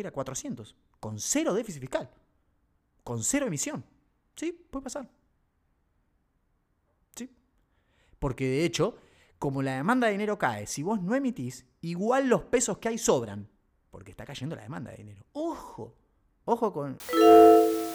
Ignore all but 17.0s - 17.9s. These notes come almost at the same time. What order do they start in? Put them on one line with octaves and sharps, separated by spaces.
B4 E4 A4 F5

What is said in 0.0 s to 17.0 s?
ir a 400, con cero déficit fiscal, con cero emisión. Sí, puede pasar. Porque de hecho, como la demanda de dinero cae, si vos no emitís, igual los pesos que hay sobran. Porque está cayendo la demanda de dinero. Ojo, ojo con